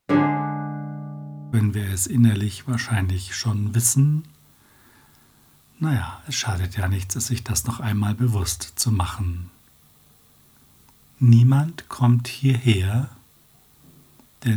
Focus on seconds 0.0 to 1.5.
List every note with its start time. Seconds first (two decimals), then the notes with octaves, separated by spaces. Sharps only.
0.09 D3 G#3 D4